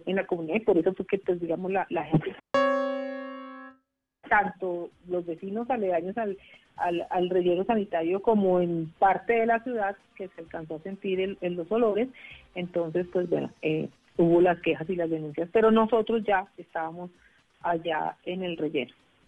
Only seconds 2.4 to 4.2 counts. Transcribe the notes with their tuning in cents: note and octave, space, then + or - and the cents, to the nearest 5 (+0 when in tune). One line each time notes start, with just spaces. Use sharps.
C4 +0 C#5 +0